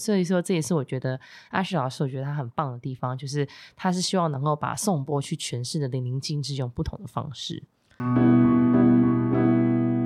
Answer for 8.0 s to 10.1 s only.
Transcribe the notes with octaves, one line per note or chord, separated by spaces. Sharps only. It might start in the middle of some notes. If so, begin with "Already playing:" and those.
Already playing: B2
G3 B3 E4
B2
G3 B3 E4
B2
G3 B3 E4